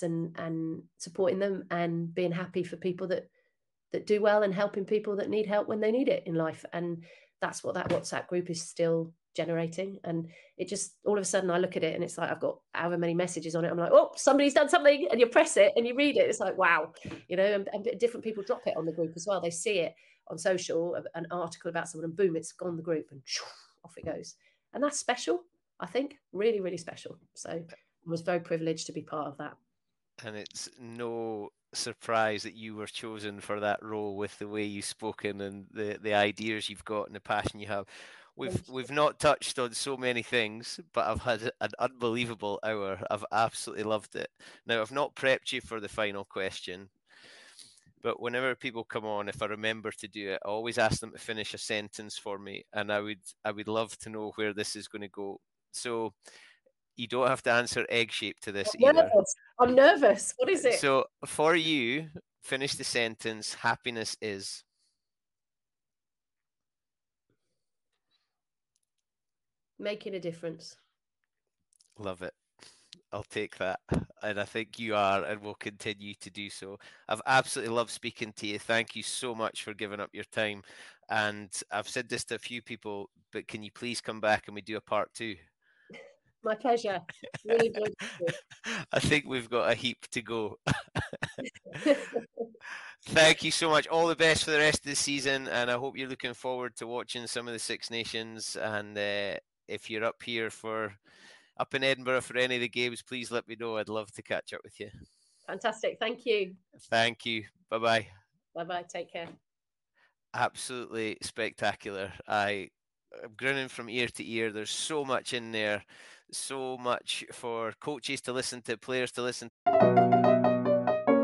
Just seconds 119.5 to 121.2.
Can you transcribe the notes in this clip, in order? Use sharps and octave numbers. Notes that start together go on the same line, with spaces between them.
F5
E5
B2 F#3 B3 D#5
F5
F5
D#5
E5
D#5
D5
D#5
A#3 C#4 C#5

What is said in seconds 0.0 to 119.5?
and and supporting them and being happy for people that that do well and helping people that need help when they need it in life. And that's what that whatsapp group is still generating. And it just all of a sudden i look at it and it's like i've got however many messages on it. I'm like oh somebody's done something and you press it and you read it. It's like wow you know and, and different people drop it on the group as well. They see it on social an article about someone and boom it's gone the group and off it goes. And that's special i think. Really really special. So was very privileged to be part of that. And it's no surprise that you were chosen for that role with the way you've spoken and the, the ideas you've got and the passion you have. We've we've not touched on so many things, but I've had an unbelievable hour. I've absolutely loved it. Now I've not prepped you for the final question, but whenever people come on, if I remember to do it, I always ask them to finish a sentence for me, and I would I would love to know where this is going to go. So you don't have to answer egg shape to this I'm either. nervous. I'm nervous. What is it? So for you, finish the sentence. Happiness is. Making a difference. Love it. I'll take that. And I think you are and will continue to do so. I've absolutely loved speaking to you. Thank you so much for giving up your time. And I've said this to a few people, but can you please come back and we do a part two? My pleasure. Really. I think we've got a heap to go. Thank you so much. All the best for the rest of the season. And I hope you're looking forward to watching some of the Six Nations. And uh, if you're up here for up in Edinburgh for any of the games, please let me know. I'd love to catch up with you. Fantastic. Thank you. Thank you. Bye bye. Bye bye. Take care. Absolutely spectacular. I I'm grinning from ear to ear. There's so much in there, so much for coaches to listen to, players to listen